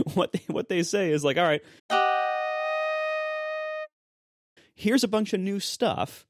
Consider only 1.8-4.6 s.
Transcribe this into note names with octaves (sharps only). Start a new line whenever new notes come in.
G4 D#5 F#5 G5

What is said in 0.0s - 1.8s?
what they, what they say is like, all right,